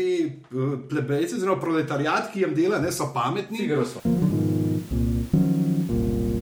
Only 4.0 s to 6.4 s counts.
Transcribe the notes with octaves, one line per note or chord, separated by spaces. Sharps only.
D2 F3 A#3
D3 F#3
G#2 B2 D#3 F3
C2 A#2
D#3 F3 F#3 C#4
F#1 C2 A#2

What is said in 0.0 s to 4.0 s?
te uh, plebejci, oziroma proletariat, ki jim dela, ne so pametni.